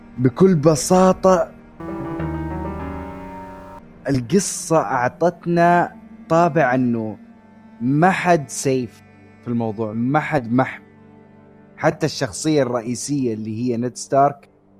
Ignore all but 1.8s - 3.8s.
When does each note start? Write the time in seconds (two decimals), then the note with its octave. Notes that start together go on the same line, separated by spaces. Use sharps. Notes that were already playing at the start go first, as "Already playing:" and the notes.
Already playing: D#2 E3 F#3
1.88 G3
2.00 C#3
2.05 E3
2.10 D3
2.19 D#2 D#3 D#4
2.34 D#4
2.50 F#3
2.65 G3
2.79 F#2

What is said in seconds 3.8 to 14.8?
القصة أعطتنا طابع إنه ما حد سيف في الموضوع ما حد محمي حتى الشخصية الرئيسية اللي هي نيد ستارك